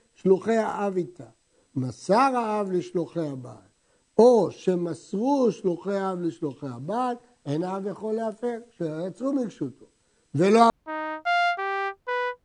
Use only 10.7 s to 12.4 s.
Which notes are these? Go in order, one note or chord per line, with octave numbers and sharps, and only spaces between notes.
D#4
F5
G4
B4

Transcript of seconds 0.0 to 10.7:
שלוחי האב איתה. מסר האב לשלוחי הבעל, או שמסרו שלוחי האב לשלוחי הבעל, אין האב יכול להפר, שיצאו מרשותו. ולא